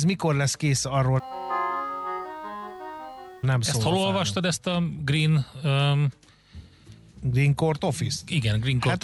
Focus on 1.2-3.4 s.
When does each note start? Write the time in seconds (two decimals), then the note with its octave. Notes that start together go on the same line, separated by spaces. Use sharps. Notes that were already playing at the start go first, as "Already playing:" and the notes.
Already playing: C4
1.30 F#3
1.49 F4 G#4
1.68 C#4
1.87 F#3
2.06 F#4
2.24 D#4
2.43 G#3
2.62 F#4
2.80 D#4
2.99 C4
3.17 F#4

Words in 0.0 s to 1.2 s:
mikor lesz kész, arról